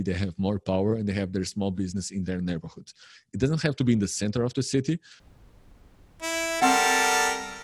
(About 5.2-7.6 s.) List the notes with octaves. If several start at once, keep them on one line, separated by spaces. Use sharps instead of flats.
E4
G3 C4 A4 A#4 F#5